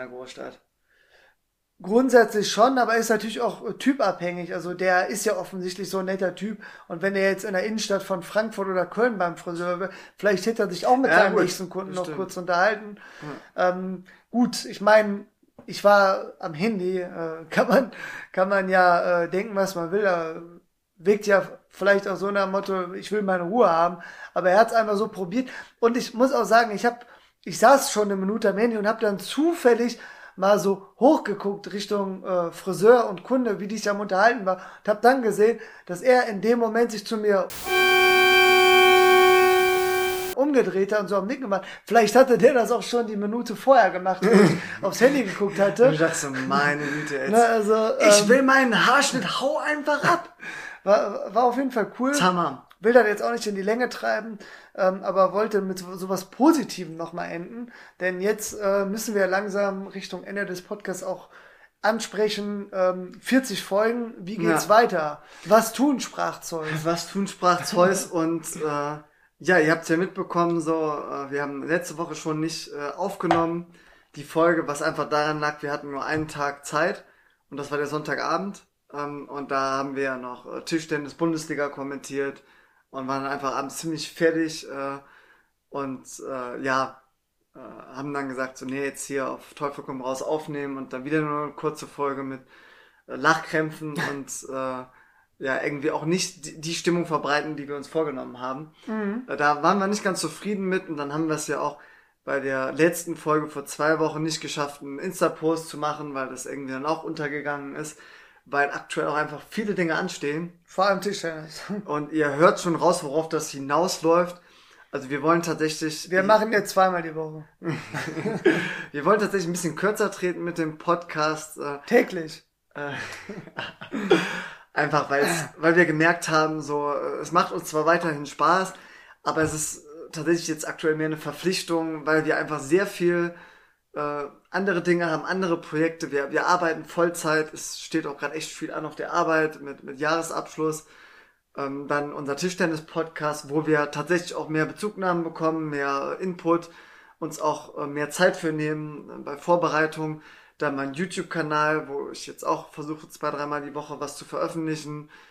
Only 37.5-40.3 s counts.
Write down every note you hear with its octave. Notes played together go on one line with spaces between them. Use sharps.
F#4 G5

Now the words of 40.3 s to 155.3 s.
umgedreht hat und so am Nicken gemacht. Vielleicht hatte der das auch schon die Minute vorher gemacht, wo ich aufs Handy geguckt hatte. ich dachte so, meine Güte, jetzt. Ne, also, ich ähm, will meinen Haarschnitt, hau einfach ab. war, war auf jeden Fall cool. Tamam. Will das jetzt auch nicht in die Länge treiben, ähm, aber wollte mit so- sowas Positivem nochmal enden. Denn jetzt äh, müssen wir langsam Richtung Ende des Podcasts auch ansprechen. Ähm, 40 Folgen, wie geht's Ja. weiter? Was tun, sprach Zeus. Was tun sprach Zeus und äh, ja, ihr habt ja mitbekommen, so äh, wir haben letzte Woche schon nicht äh, aufgenommen die Folge, was einfach daran lag, wir hatten nur einen Tag Zeit und das war der Sonntagabend ähm, und da haben wir ja noch äh, Tischtennis Bundesliga kommentiert und waren einfach abends ziemlich fertig äh, und äh, ja äh, haben dann gesagt, so nee, jetzt hier auf Teufel komm raus aufnehmen und dann wieder nur eine kurze Folge mit äh, Lachkrämpfen und äh, ja, irgendwie auch nicht die, Stimmung verbreiten, die wir uns vorgenommen haben. Äh, Da waren wir nicht ganz zufrieden mit und dann haben wir es ja auch bei der letzten Folge vor zwei Wochen nicht geschafft, einen Insta-Post zu machen, weil das irgendwie dann auch untergegangen ist, weil aktuell auch einfach viele Dinge anstehen. Vor allem Tischtennis. Und ihr hört schon raus, worauf das hinausläuft. Also wir wollen tatsächlich, Wir machen jetzt zweimal die Woche. wir wollen tatsächlich ein bisschen kürzer treten mit dem Podcast. Äh, Täglich. Einfach weil weil wir gemerkt haben, so äh, es macht uns zwar weiterhin Spaß, aber es ist äh, tatsächlich jetzt aktuell mehr eine Verpflichtung, weil wir einfach sehr viel äh, andere Dinge haben, andere Projekte. Wir, wir arbeiten Vollzeit. Es steht auch gerade echt viel an auf der Arbeit mit, mit Jahresabschluss. Ähm, dann unser Tischtennis-Podcast, wo wir tatsächlich auch mehr Bezugnahmen bekommen, mehr Input, uns auch äh, mehr Zeit für nehmen äh, bei Vorbereitung. Dann mein YouTube-Kanal, wo ich jetzt auch versuche, zwei, dreimal die Woche was zu veröffentlichen,